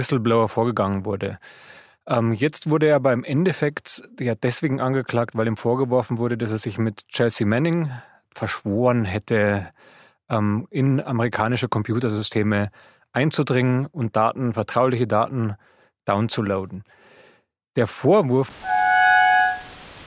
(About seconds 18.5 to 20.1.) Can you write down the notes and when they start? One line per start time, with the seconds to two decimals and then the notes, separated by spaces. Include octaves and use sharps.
18.65 F#5 G#5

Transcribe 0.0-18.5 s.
Whistleblower vorgegangen wurde. Ähm, jetzt wurde er beim Endeffekt ja deswegen angeklagt, weil ihm vorgeworfen wurde, dass er sich mit Chelsea Manning verschworen hätte, ähm, in amerikanische Computersysteme einzudringen und Daten, vertrauliche Daten downzuladen. Der Vorwurf,